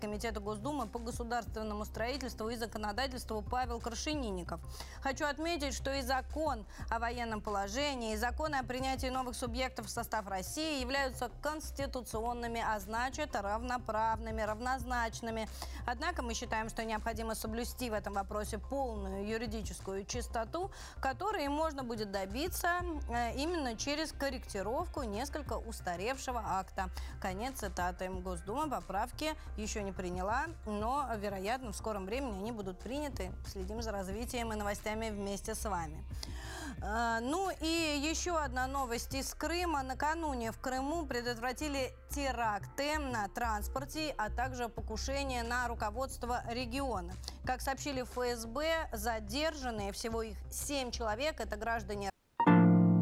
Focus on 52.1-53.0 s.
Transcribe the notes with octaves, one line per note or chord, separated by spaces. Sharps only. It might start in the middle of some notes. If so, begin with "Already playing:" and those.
A#5
A2 F3 A#3 D4 A5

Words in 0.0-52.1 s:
Комитета Госдумы по государственному строительству и законодательству Павел Крашенинников. Хочу отметить, что и закон о военном положении, и законы о принятии новых субъектов в состав России являются конституционными, а значит равноправными, равнозначными. Однако мы считаем, что необходимо соблюсти в этом вопросе полную юридическую чистоту, которой можно будет добиться э, именно через корректировку несколько устаревшего акта. Конец цитаты. Госдума поправки еще не приняла, но, вероятно, в скором времени они будут приняты. Следим за развитием и новостями вместе с вами. Э, ну и еще одна новость из Крыма. Накануне в Крыму предотвратили теракты на транспорте, а также покушение на руководство региона. Как сообщили ФСБ, задержанные, всего их семь человек, это граждане